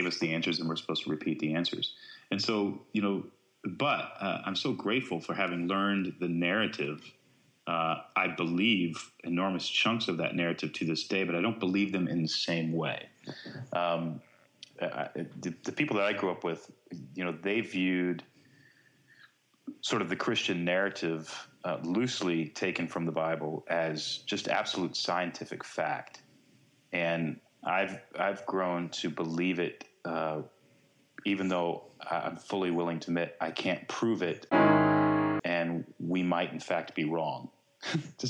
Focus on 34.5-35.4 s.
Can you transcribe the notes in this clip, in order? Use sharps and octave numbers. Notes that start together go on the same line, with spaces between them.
G#2 D#3 G#3 C#4 E4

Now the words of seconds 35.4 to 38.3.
and we might in fact be wrong. Does